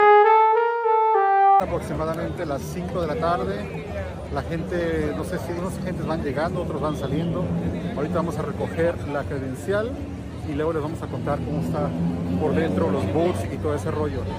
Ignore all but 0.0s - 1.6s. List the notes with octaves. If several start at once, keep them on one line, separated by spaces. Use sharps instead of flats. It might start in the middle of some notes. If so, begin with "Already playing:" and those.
Already playing: G#4
A4
A#4
A4
G4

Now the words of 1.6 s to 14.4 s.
aproximadamente las 5 de la tarde. La gente, no sé si unos gentes van llegando, otros van saliendo. Ahorita vamos a recoger la credencial y luego les vamos a contar cómo está por dentro los boots y todo ese rollo.